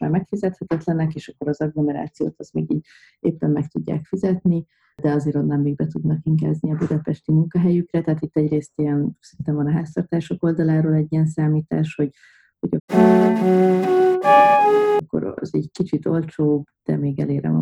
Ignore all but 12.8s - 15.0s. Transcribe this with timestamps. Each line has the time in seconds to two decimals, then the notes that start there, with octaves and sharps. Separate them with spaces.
12.92 F#3 A3
13.38 F#3
13.87 F#4
14.25 D5 G#5
14.63 G#4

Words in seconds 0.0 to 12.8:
már megfizethetetlenek, és akkor az agglomerációt az még így éppen meg tudják fizetni, de azért onnan még be tudnak inkázni a budapesti munkahelyükre, tehát itt egyrészt ilyen, szerintem van a háztartások oldaláról egy ilyen számítás, hogy hogy